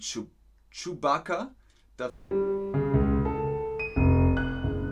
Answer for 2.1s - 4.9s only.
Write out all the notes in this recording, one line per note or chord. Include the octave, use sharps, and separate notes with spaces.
G3
C#3
C#2
A4
D#7
F1
F#6
F#1